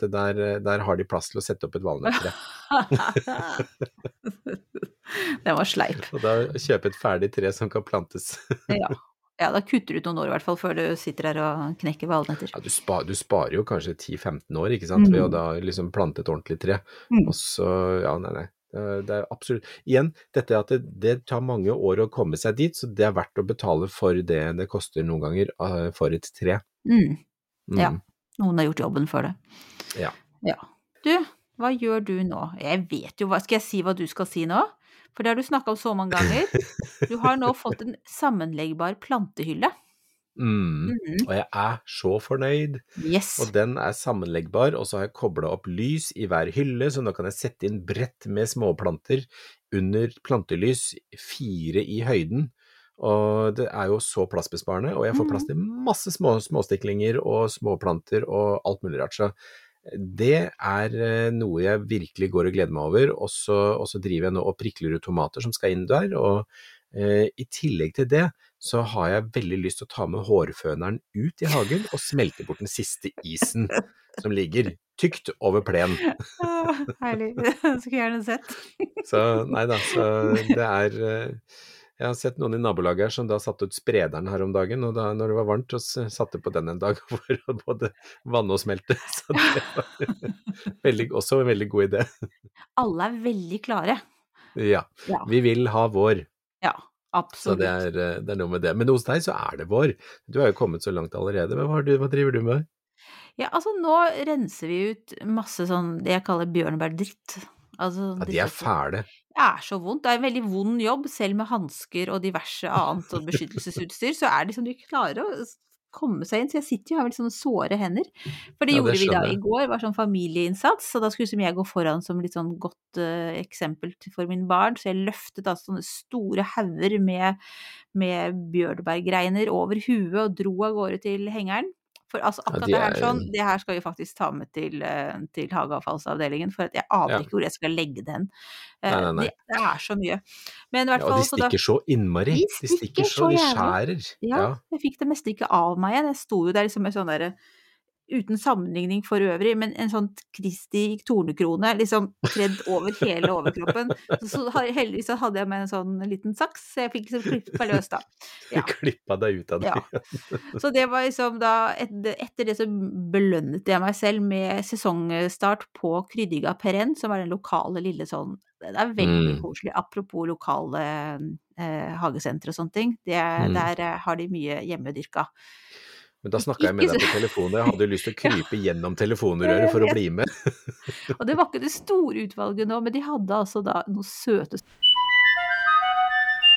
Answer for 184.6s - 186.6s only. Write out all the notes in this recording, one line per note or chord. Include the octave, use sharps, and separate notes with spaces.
F#7
B5
B6
A6
F5
G6
D#6
F#5
F#5
A6
A6
F7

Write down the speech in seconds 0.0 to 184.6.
der, der har de plass til å sette opp et valnøttre. Den var sleip. Og da kjøpe et ferdig tre som kan plantes. Ja. Ja, da kutter du ut noen år i hvert fall før du sitter her og knekker valnøtter. Ja, du, spa, du sparer jo kanskje 10-15 år, ikke sant, ved å da liksom plante et ordentlig tre. Mm. Og så, ja, nei, nei. Det er absolutt Igjen, dette at det, det tar mange år å komme seg dit, så det er verdt å betale for det det koster noen ganger eh, for et tre. Mm. Mm. Ja. Noen har gjort jobben for det. Ja. ja. Du, hva gjør du nå? Jeg vet jo hva Skal jeg si hva du skal si nå? For det har du snakka om så mange ganger. Du har nå fått en sammenleggbar plantehylle. Mm. Mhm. Og jeg er så fornøyd. Yes. Og den er sammenleggbar, og så har jeg kobla opp lys i hver hylle, så nå kan jeg sette inn brett med småplanter under plantelys, fire i høyden. Og det er jo så plassbesparende, og jeg får plass til masse små, småstiklinger og småplanter og alt mulig rart. Så det er eh, noe jeg virkelig går og gleder meg over. Og så, og så driver jeg nå og prikler ut tomater som skal inn der. Og eh, i tillegg til det så har jeg veldig lyst til å ta med hårføneren ut i hagen og smelte bort den siste isen som ligger tykt over plenen. Herlig. Skulle gjerne sett. Så nei da, så det er eh, Jeg har sett noen i nabolaget her som da satte ut sprederen her om dagen, og da når det var varmt, så satte på den en dag for å både vanne og smelte. Så det var veldig, også en veldig god idé. Alle er veldig klare. Ja. Ja, Vi vil ha vår, ja så absolutt. det er, eh, det er noe med det. Men hos deg så er det vår. Du har jo kommet så langt allerede. Men hva, du, hva driver du med? Ja, altså nå renser vi ut masse sånn det jeg kaller bjørnebærdritt. Altså, Ja, de er fæle. Det er så vondt. Det er en veldig vond jobb, selv med hansker og diverse annet og beskyttelsesutstyr, så er det liksom de klarer å komme seg inn. Så jeg sitter jo og har litt sånne såre hender. For det Ja, det gjorde vi da i går, var sånn familieinnsats, Så da skulle liksom jeg gå foran som litt sånn godt uh, eksempel for mine barn, så jeg løftet da sånne store hauger med, med bjørnebærgreiner over huet og dro av gårde til hengeren. For altså Ja, akkurat er... det her er- sånn, det her skal vi faktisk ta med til, eh, til hageavfallsavdelingen, for jeg aner Ja. ikke hvor jeg skal legge den. Eh, Nei, nei, nei. Det, det er så mye. Men i hvert Ja, og fall de så da stikker så innmari. De De stikker så, så, de skjærer. Ja, Ja. jeg fikk det meste ikke av meg igjen. Jeg sto jo der liksom med sånn derre Uten sammenligning for øvrig, men en sånn Kristi tornekrone liksom tredd over hele overkroppen. Så, heldigvis så hadde jeg med en sånn liten saks, så jeg fikk liksom klippa løs da. Ja. Klippa deg ut av det. Ja. Så det var liksom da Etter, det så belønnet jeg meg selv med sesongstart på Kryddiga Perrenn, som er den lokale lille sånn Det er veldig Mm. koselig. Apropos lokale eh, hagesentre og sånne ting. Det, Mm. Der har de mye hjemmedyrka. Men da snakka jeg med deg på telefonen, og jeg hadde lyst til å krype gjennom telefonrøret for å bli med. Og det var ikke det store utvalget nå, men de hadde altså da noen søte